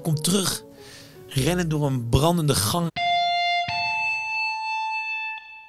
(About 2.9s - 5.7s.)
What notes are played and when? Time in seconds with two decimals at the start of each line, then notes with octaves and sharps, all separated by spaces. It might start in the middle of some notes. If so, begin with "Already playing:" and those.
2.97 F5
3.69 A5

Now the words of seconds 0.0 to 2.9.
Je komt terug. Rennen door een brandende gang.